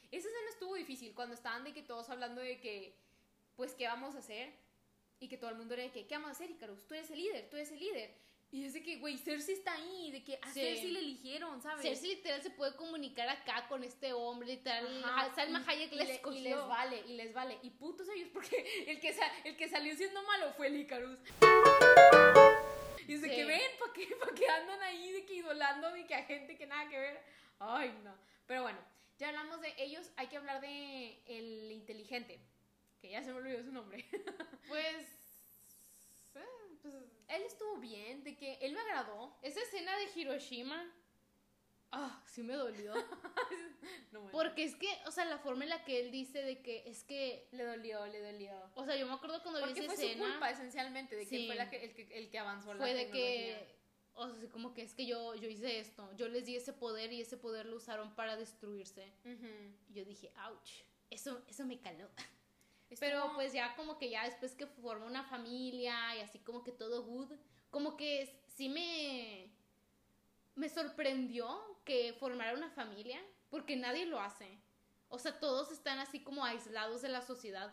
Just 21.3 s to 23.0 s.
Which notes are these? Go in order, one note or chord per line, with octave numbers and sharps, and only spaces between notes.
F#4 A4
A4 C#5
B4 D5
C#5 F5
G#2 F3 B4 D5
A4 C#5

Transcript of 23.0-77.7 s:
Y es de Sí. que ven, ¿para qué, pa' qué andan ahí de que idolando de que a gente que nada que ver? Ay, no. Pero bueno, ya hablamos de ellos, hay que hablar de el inteligente, que ya se me olvidó su nombre. Pues. eh, pues, él estuvo bien, de que él me agradó. esa escena de Hiroshima. Ah, sí me dolió. No, bueno. Porque es que, o sea, la forma en la que él dice de que es que. Le dolió, le dolió. O sea, yo me acuerdo cuando vi Porque esa fue escena. su culpa, esencialmente, de que Sí. fue la que, el, que, el que avanzó la fue de que. O sea, como que es que yo, yo hice esto. Yo les di ese poder y ese poder lo usaron para destruirse. Y yo dije, ouch. Eso, eso me caló. Estuvo- Pero pues ya como que ya después que forma una familia y así como que todo good, como que sí me me sorprendió que formara una familia porque nadie lo hace. O sea, todos están así como aislados de la sociedad.